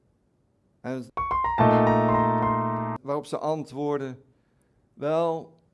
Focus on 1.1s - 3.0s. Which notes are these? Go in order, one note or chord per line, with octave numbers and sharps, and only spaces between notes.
C#6
C6
A#5
A#2 A3 D#4 A5
A#5
C6
A#5
C6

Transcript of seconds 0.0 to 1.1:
En